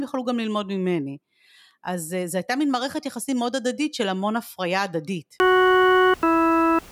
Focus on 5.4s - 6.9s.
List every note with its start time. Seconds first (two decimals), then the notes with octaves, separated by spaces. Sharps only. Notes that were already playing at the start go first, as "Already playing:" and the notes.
Already playing: F#4
6.23 E4